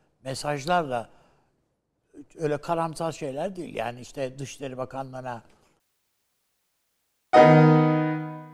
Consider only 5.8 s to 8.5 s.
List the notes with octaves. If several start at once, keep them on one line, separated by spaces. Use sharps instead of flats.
D#3 B3 D#4 D#5 F#5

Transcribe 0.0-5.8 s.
mesajlar da öyle karamsar şeyler değil. Yani işte Dışişleri Bakanlığı'na